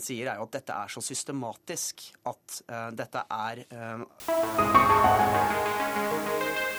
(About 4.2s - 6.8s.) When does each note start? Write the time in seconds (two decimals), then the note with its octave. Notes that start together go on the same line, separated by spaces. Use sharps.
4.28 E4
4.43 A2
4.58 G#3 D#6
4.75 C4 C#6
4.90 G#3 A5
5.04 A2 F#5
5.19 G#3 G#5
5.34 D#3
5.50 G#3
5.65 G#3
5.80 C#4
5.96 G#3
6.11 D#3
6.26 G#3
6.41 C5
6.56 C5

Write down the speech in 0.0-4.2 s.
sier er jo at dette er så systematisk at uh, dette er uh,